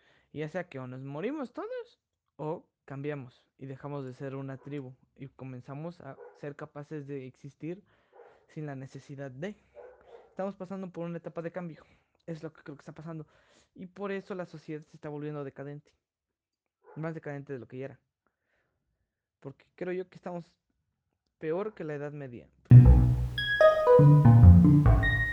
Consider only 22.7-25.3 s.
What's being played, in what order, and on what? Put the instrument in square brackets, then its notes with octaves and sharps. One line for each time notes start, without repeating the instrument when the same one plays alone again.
[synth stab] B2
B1
G#6
D#5
B4
D3
A#2
F2
D3
A1
A#6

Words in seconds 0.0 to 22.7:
Ya sea que o nos morimos todos o cambiamos y dejamos de ser una tribu y comenzamos a ser capaces de existir sin la necesidad de. Estamos pasando por una etapa de cambio. Es lo que creo que está pasando. Y por eso la sociedad se está volviendo decadente. Más decadente de lo que ya era. Porque creo yo que estamos peor que la Edad Media.